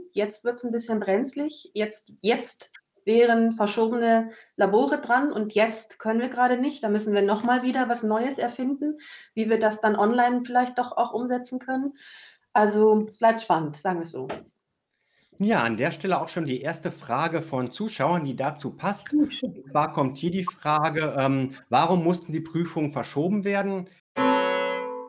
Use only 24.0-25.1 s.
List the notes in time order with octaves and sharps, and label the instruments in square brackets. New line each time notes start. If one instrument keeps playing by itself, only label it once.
[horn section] F#3 [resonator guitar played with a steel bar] A3 C4 B4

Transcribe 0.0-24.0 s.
Jetzt wird es ein bisschen brenzlig. Jetzt, jetzt wären verschobene Labore dran und jetzt können wir gerade nicht. Da müssen wir nochmal wieder was Neues erfinden, wie wir das dann online vielleicht doch auch umsetzen können. Also es bleibt spannend, sagen wir es so. Ja, an der Stelle auch schon die erste Frage von Zuschauern, die dazu passt. Und zwar kommt hier die Frage, ähm, warum mussten die Prüfungen verschoben werden?